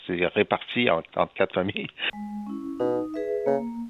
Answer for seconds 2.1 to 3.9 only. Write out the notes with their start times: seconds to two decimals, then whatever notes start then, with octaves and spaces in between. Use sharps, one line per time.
2.13 G#3
2.47 C#4 E4
2.80 B2 D#4
3.14 G#4 B4 E5
3.46 C#3 A#3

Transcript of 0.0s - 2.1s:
c'est réparti en- entre quatre familles,